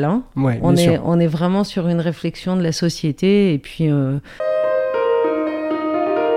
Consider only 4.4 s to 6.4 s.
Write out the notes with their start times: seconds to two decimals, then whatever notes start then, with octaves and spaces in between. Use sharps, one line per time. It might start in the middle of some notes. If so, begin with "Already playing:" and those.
Already playing: C5 D#5
4.64 C5
4.94 A#4
5.24 D#4
5.47 D#5
5.71 D#4
5.94 F4
6.07 G4
6.16 A#4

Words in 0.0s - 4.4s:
Hein. Ouais, on, est, sûr. on est vraiment sur une réflexion de la société et puis, euh,